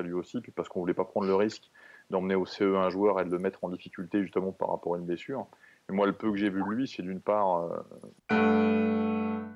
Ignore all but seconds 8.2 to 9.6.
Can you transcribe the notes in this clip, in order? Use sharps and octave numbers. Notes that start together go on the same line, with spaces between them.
G2 A3 F#5 F#6 D7